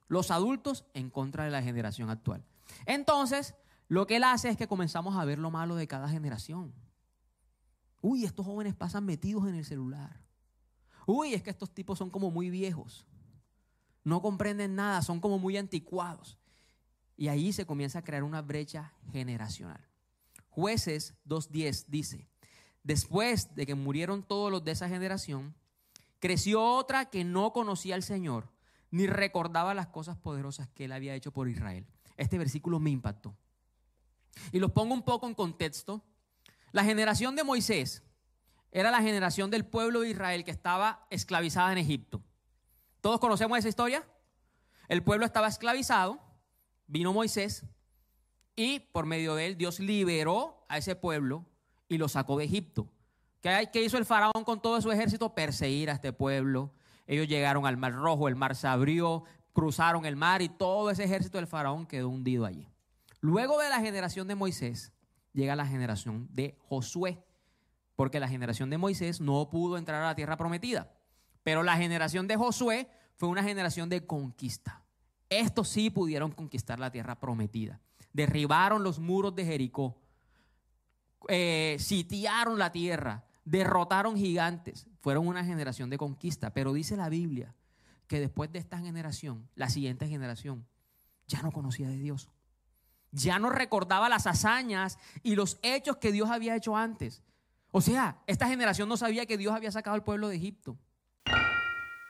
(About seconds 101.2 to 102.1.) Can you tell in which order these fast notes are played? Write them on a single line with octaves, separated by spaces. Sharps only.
F7 A#6 F6 D7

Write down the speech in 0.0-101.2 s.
Los adultos en contra de la generación actual. Entonces, lo que él hace es que comenzamos a ver lo malo de cada generación. Uy, estos jóvenes pasan metidos en el celular. Uy, es que estos tipos son como muy viejos. No comprenden nada, son como muy anticuados. Y ahí se comienza a crear una brecha generacional. Jueces 2.10 dice, después de que murieron todos los de esa generación, creció otra que no conocía al Señor, ni recordaba las cosas poderosas que él había hecho por Israel. Este versículo me impactó. Y los pongo un poco en contexto. La generación de Moisés era la generación del pueblo de Israel que estaba esclavizada en Egipto. ¿Todos conocemos esa historia? El pueblo estaba esclavizado, vino Moisés y por medio de él Dios liberó a ese pueblo y lo sacó de Egipto. ¿Qué, hizo el faraón con todo su ejército? Perseguir a este pueblo. Ellos llegaron al Mar Rojo, el mar se abrió, cruzaron el mar y todo ese ejército del faraón quedó hundido allí. Luego de la generación de Moisés, llega la generación de Josué, porque la generación de Moisés no pudo entrar a la tierra prometida. Pero la generación de Josué fue una generación de conquista. Estos sí pudieron conquistar la tierra prometida. Derribaron los muros de Jericó, eh, sitiaron la tierra, derrotaron gigantes. Fueron una generación de conquista. Pero dice la Biblia que después de esta generación, la siguiente generación, ya no conocía de Dios. Ya no recordaba las hazañas y los hechos que Dios había hecho antes. O sea, esta generación no sabía que Dios había sacado al pueblo de Egipto.